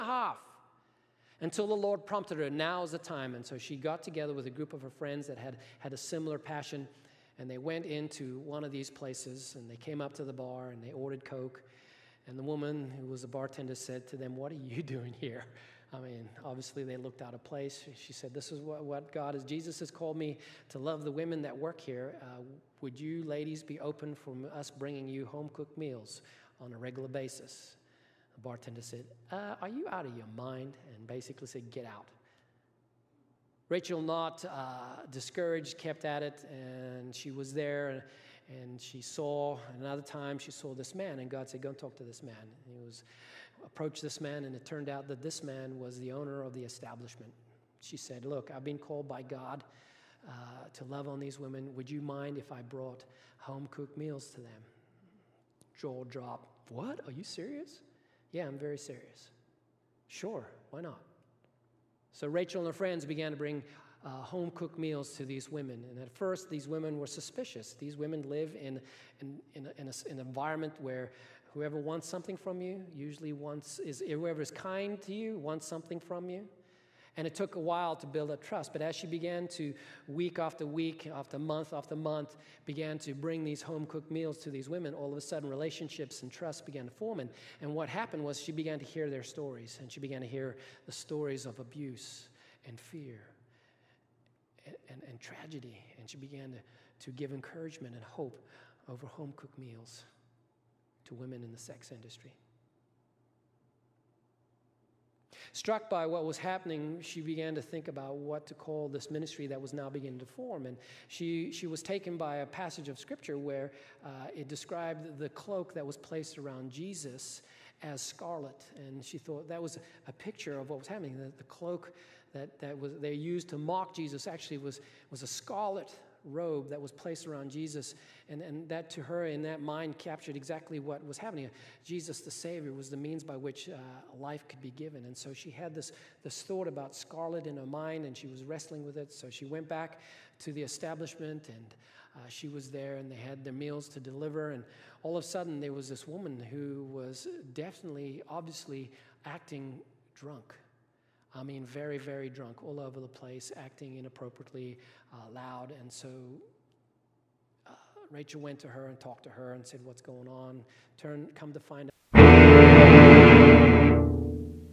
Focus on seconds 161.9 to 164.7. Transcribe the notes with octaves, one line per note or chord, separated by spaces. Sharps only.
E2 A#2 D3